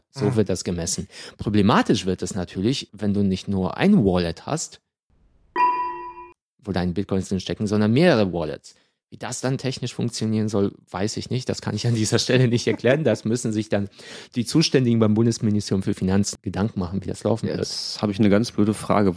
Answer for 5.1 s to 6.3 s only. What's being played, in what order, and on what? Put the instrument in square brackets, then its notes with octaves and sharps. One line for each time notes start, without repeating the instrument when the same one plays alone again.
[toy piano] F4 A5 B5